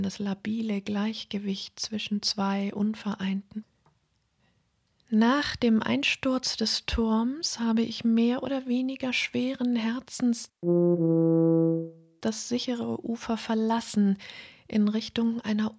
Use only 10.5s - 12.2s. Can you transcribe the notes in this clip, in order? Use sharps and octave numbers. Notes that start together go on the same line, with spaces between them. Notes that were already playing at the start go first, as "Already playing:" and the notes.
F3
E3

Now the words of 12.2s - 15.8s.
das sichere Ufer verlassen in Richtung einer